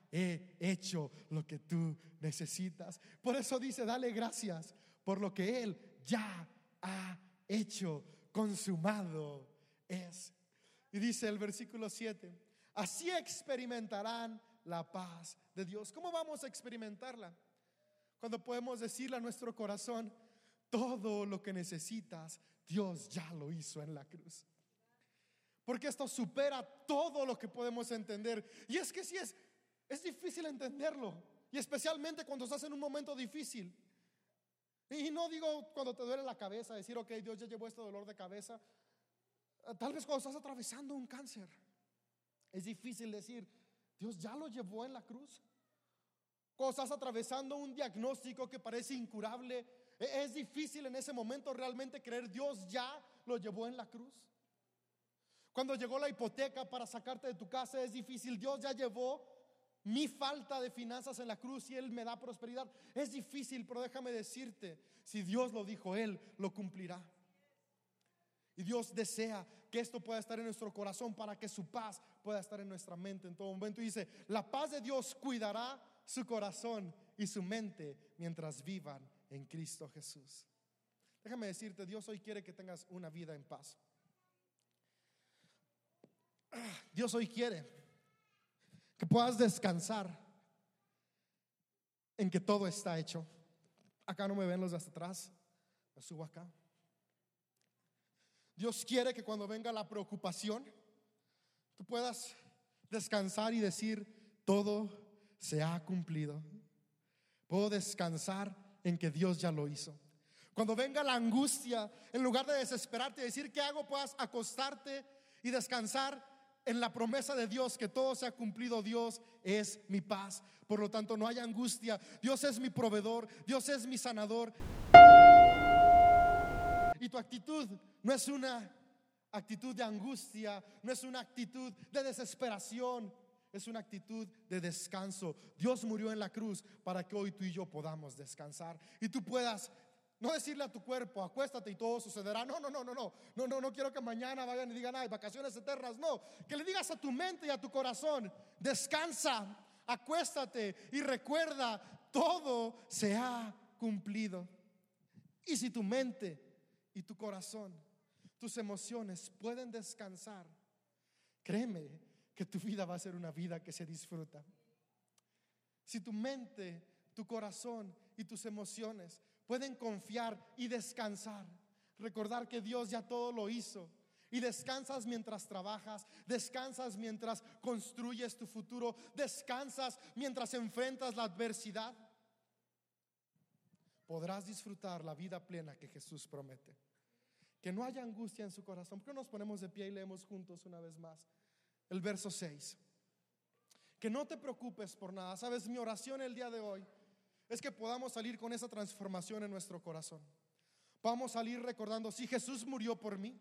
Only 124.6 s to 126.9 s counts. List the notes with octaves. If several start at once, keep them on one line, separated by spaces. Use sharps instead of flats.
F5